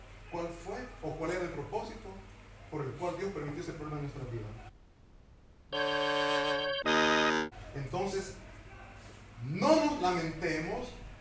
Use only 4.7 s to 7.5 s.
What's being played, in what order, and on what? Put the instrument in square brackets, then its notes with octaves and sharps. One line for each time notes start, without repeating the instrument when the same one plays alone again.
[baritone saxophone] D3 [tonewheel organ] C#5 G6
[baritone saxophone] D#2 [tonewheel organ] D#5 D#6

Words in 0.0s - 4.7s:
cuál fue o cuál era el propósito por el cual Dios permitió ese problema en nuestra vida.